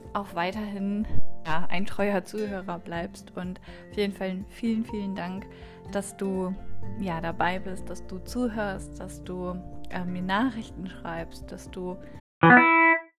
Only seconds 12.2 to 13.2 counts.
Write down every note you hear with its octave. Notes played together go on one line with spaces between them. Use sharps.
E3
B3
E4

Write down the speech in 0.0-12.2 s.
auch weiterhin ja, ein treuer Zuhörer bleibst. Und auf jeden Fall vielen, vielen Dank, dass du ja dabei bist, dass du zuhörst, dass du äh, mir Nachrichten schreibst, dass du